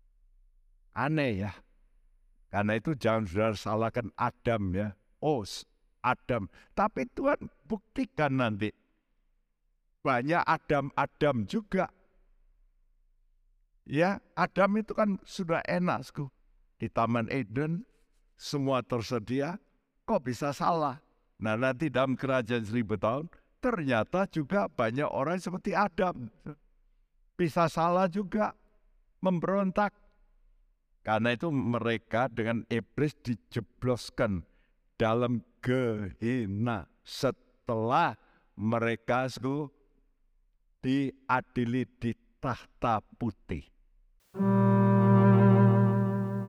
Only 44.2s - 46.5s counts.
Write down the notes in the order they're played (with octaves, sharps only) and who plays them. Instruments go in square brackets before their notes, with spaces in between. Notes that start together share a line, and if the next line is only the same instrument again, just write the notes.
[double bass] A#2 G3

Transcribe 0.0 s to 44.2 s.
Aneh ya. Karena itu jangan saudara salahkan Adam ya. Oh, Adam. Tapi Tuhan buktikan nanti. Banyak Adam-Adam juga Ya, Adam itu kan sudah enak di Taman Eden, semua tersedia, kok bisa salah? Nah nanti dalam kerajaan seribu tahun, ternyata juga banyak orang seperti Adam. Bisa salah juga, memberontak. Karena itu mereka dengan iblis dijebloskan dalam gehina setelah mereka diadili di tahta putih.